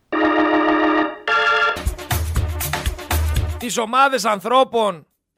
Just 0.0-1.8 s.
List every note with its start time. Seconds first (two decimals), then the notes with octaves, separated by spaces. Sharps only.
0.12 D#4 F4 G#4 D5 A#5
1.28 A4 D5 F5 A5 F6 G#6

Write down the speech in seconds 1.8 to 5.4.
τις ομάδες ανθρώπων